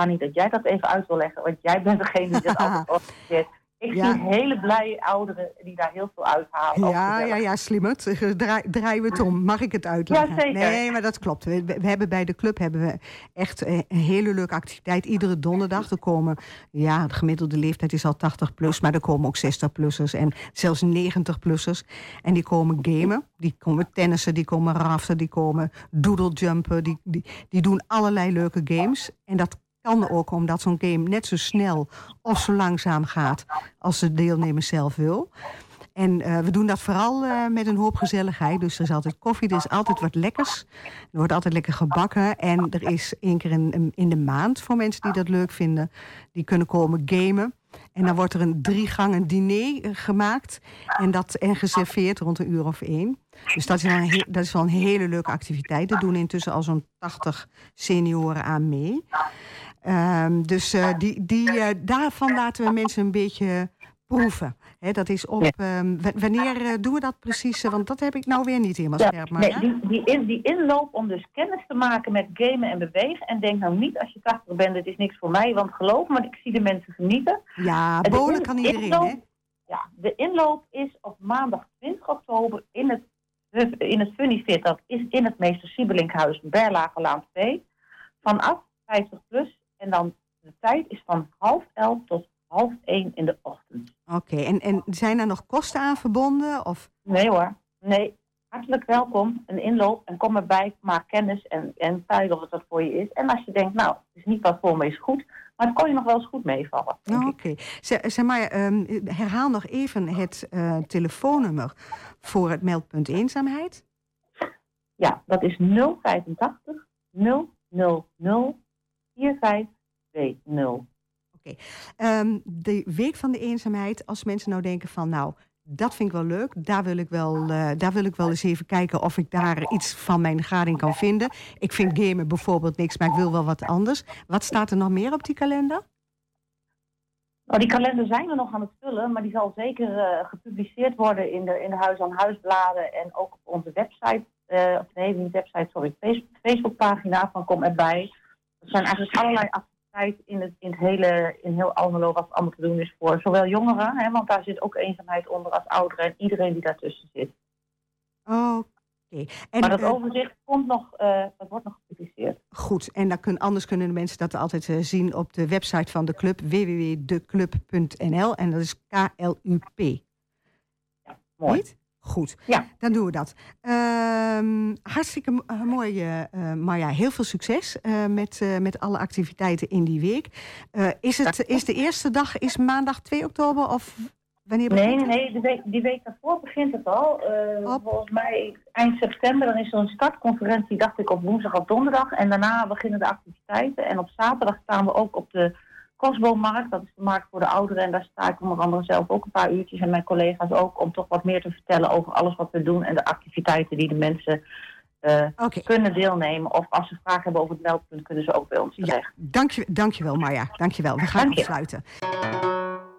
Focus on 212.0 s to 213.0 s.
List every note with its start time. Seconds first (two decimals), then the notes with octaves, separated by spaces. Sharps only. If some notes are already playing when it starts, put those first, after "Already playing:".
212.02 F#3
212.12 F#3
212.22 A2
212.32 F#3
212.42 F#3